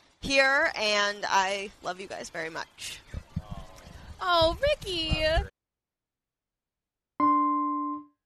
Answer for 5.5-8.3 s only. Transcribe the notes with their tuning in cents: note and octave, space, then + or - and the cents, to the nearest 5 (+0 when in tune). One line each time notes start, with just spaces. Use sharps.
D4 +0 C6 +0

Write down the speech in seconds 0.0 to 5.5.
here, and I love you guys very much. Oh, Ricky!